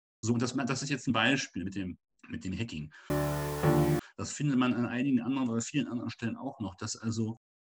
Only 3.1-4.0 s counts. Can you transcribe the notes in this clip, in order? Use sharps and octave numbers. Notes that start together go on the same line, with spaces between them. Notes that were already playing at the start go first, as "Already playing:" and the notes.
Already playing: D2 D3 F#3 D4
D#2 D3 F3